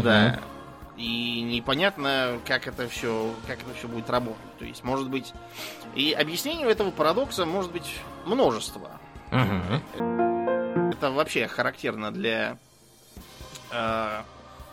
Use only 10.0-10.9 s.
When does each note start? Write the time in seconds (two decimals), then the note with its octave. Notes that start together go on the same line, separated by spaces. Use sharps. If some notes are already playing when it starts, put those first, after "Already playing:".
Already playing: F3 A#3
10.19 F4
10.47 C5
10.76 F3